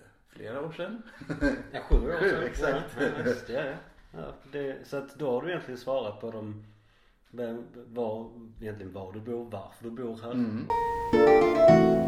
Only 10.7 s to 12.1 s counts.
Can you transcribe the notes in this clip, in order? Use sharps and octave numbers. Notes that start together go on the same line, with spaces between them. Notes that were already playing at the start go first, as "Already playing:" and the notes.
Already playing: A#4
A#3 D4 F4 A4 A#4
G4
F4
E4
E3 A3 C4 E4 F#4